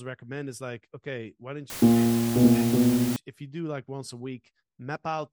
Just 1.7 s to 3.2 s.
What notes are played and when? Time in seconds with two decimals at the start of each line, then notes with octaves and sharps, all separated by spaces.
1.82 A#2
2.35 B2
2.43 A#2
2.73 B2